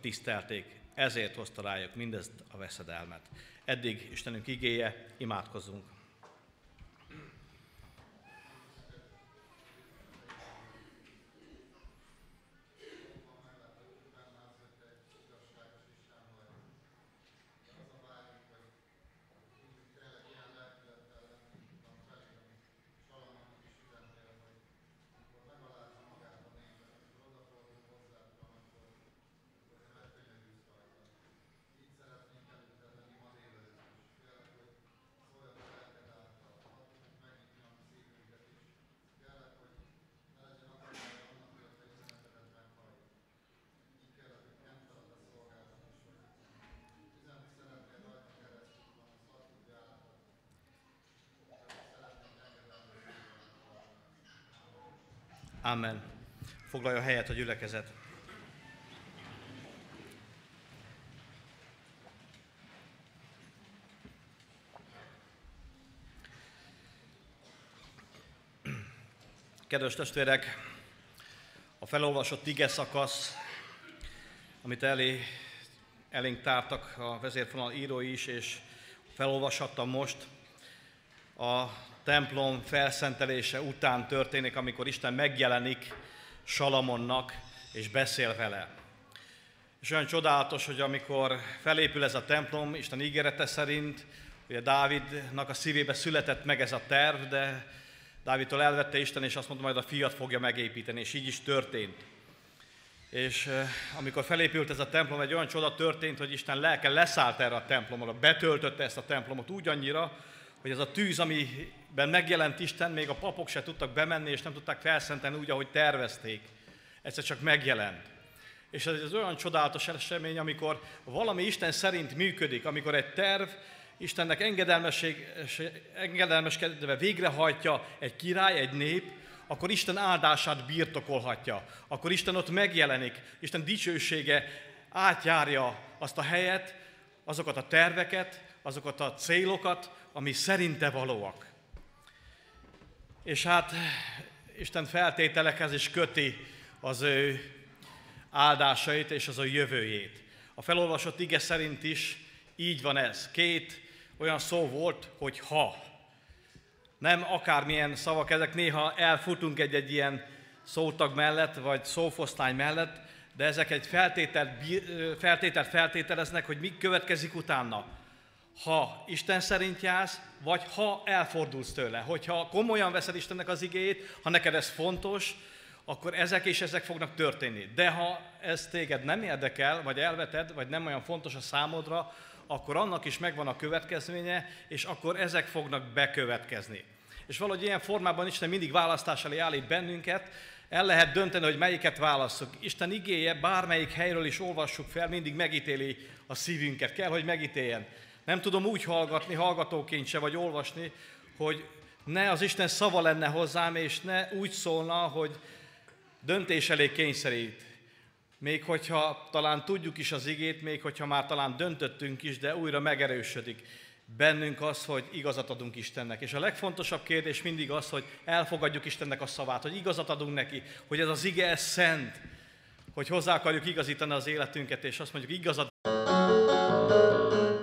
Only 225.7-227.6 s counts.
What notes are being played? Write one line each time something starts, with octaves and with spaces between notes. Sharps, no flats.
A2
F#3 C#4
A2
F#3 C#4
A1
A2 G#3
A1
A2 G#3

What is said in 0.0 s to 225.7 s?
tisztelték. Ezért hozta rájuk mindezt a veszedelmet. Eddig Istenünk igéje, imádkozunk. Amen. Foglalja helyet a gyülekezet. Kedves testvérek, a felolvasott ige szakasz, amit elé, elénk tártak a vezérfonal írói is, és felolvashattam most, a templom felszentelése után történik, amikor Isten megjelenik Salamonnak és beszél vele. És olyan csodálatos, hogy amikor felépül ez a templom, Isten ígérete szerint, ugye Dávidnak a szívébe született meg ez a terv, de Dávidtól elvette Isten, és azt mondta, majd a fiat fogja megépíteni, és így is történt. És eh, amikor felépült ez a templom, egy olyan csoda történt, hogy Isten lelke leszállt erre a templomra, betöltötte ezt a templomot úgy annyira, hogy ez a tűz, amiben megjelent Isten, még a papok se tudtak bemenni, és nem tudták felszentelni úgy, ahogy tervezték. Egyszer csak megjelent. És ez az olyan csodálatos esemény, amikor valami Isten szerint működik, amikor egy terv Istennek engedelmeskedve végrehajtja egy király, egy nép, akkor Isten áldását birtokolhatja. Akkor Isten ott megjelenik, Isten dicsősége átjárja azt a helyet, azokat a terveket, azokat a célokat, ami szerinte valóak. És hát Isten feltételekhez is köti az ő áldásait és az a jövőjét. A felolvasott ige szerint is így van ez. Két olyan szó volt, hogy ha. Nem akármilyen szavak ezek, néha elfutunk egy-egy ilyen szótag mellett, vagy szófosztály mellett, de ezek egy feltételt, feltételt feltételeznek, hogy mi következik utána. Ha Isten szerint jársz, vagy ha elfordulsz tőle. Hogyha komolyan veszed Istennek az igéjét, ha neked ez fontos, akkor ezek és ezek fognak történni. De ha ez téged nem érdekel, vagy elveted, vagy nem olyan fontos a számodra, akkor annak is megvan a következménye, és akkor ezek fognak bekövetkezni. És valahogy ilyen formában Isten mindig választás elé állít bennünket, el lehet dönteni, hogy melyiket válasszuk. Isten igéje bármelyik helyről is olvassuk fel, mindig megítéli a szívünket. Kell, hogy megítéljen. Nem tudom úgy hallgatni, hallgatóként se, vagy olvasni, hogy ne az Isten szava lenne hozzám, és ne úgy szólna, hogy döntés elé kényszerít. Még hogyha talán tudjuk is az igét, még hogyha már talán döntöttünk is, de újra megerősödik bennünk az, hogy igazat adunk Istennek. És a legfontosabb kérdés mindig az, hogy elfogadjuk Istennek a szavát, hogy igazat adunk neki, hogy ez az ige, ez szent, hogy hozzá akarjuk igazítani az életünket, és azt mondjuk, igazad